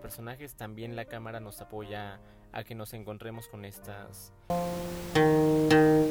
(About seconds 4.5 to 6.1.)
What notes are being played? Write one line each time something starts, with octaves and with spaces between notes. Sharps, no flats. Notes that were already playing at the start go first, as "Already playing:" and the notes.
Already playing: F3
D#3
D#3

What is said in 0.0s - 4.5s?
personajes también la cámara nos apoya a que nos encontremos con estas